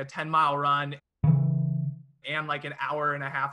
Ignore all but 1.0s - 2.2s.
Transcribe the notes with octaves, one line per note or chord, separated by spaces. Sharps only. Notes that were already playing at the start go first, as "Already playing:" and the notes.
C#3 E3